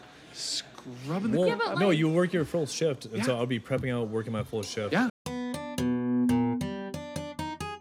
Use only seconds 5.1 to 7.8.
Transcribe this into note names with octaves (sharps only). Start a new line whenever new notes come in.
B3
D4
B2
A#2
G3
D4
D4
D#4
G#4